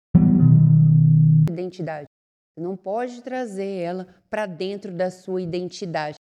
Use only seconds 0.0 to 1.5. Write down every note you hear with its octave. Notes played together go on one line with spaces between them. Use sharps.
E3 F#3 G3 B3
B2 D#3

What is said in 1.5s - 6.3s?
identidade. Você não pode trazer ela para dentro da sua identidade.